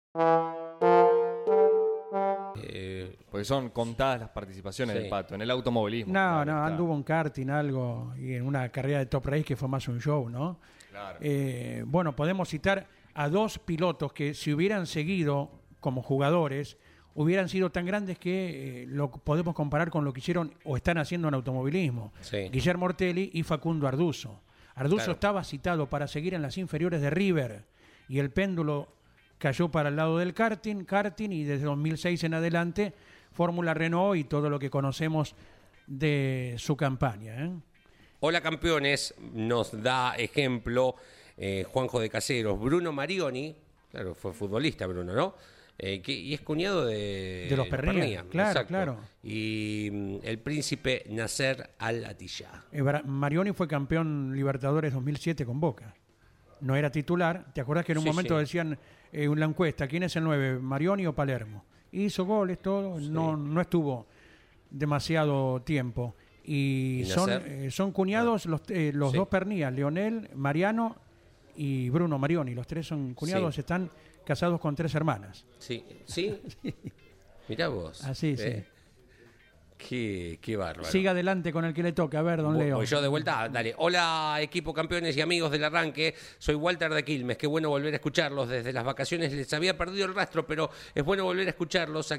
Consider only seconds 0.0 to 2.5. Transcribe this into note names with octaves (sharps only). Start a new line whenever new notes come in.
E3
F3 A#4
G3 A4
G3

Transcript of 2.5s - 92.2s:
eh, Porque son contadas las participaciones Sí. del pato. En el automovilismo. No, claro, no, está. anduvo en karting algo y en una carrera de top race que fue más un show, ¿no? Claro. Eh, bueno, podemos citar a dos pilotos que si hubieran seguido como jugadores hubieran sido tan grandes que eh, lo podemos comparar con lo que hicieron o están haciendo en automovilismo. Sí. Guillermo Ortelli y Facundo Arduzo. Arduzo Claro. estaba citado para seguir en las inferiores de River y el péndulo cayó para el lado del karting, karting y desde 2006 en adelante Fórmula Renault y todo lo que conocemos de su campaña. ¿eh? Hola campeones, nos da ejemplo eh, Juanjo de Caseros, Bruno Marioni, claro, fue futbolista Bruno, ¿no? Eh, que- y es cuñado de, De los Pernía, claro, claro. Y mm, el príncipe Nasser Al-Attiyah. Eh, Marioni fue campeón Libertadores 2007 con Boca. No era titular. ¿Te acuerdas que en un Sí, momento sí. decían eh, en la encuesta, ¿quién es el 9? ¿Marioni o Palermo? Hizo goles, todo. No, no estuvo demasiado tiempo. Y, ¿Y son, eh, son cuñados los, eh, los Sí. dos Pernías, Leonel, Mariano y Bruno Marioni. Los tres son cuñados, Sí. están casados con tres hermanas. Sí, sí. Mirá vos. Así, ¿eh? sí. Qué, qué bárbaro. Siga adelante con el que le toca. A ver, don Leo. voy yo de vuelta, dale. Hola, equipo campeones y amigos del arranque. Soy Walter de Quilmes. Qué bueno volver a escucharlos. Desde las vacaciones les había perdido el rastro, pero es bueno volver a escucharlos a